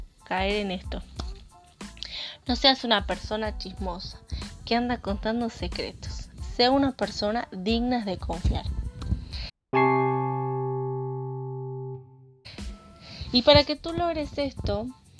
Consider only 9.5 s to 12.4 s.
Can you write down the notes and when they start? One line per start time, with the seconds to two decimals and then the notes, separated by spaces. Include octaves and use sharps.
9.73 C3 G4 G#5 A5 C#6 C7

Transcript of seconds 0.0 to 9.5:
caer en esto. No seas una persona chismosa que anda contando secretos sea una persona digna de confiar.